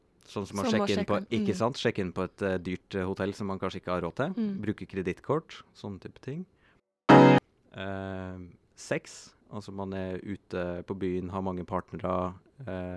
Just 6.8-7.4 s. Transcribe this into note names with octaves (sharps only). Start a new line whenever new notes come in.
C#3 F#3 B3 D#4 G#4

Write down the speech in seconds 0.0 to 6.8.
Sånn som å sjekke inn på, ikke mm. sant? Sjekke inn på et uh, dyrt eh, hotell som man kanskje ikke har råd til. Mm. Bruke kredittkort, sånne type ting.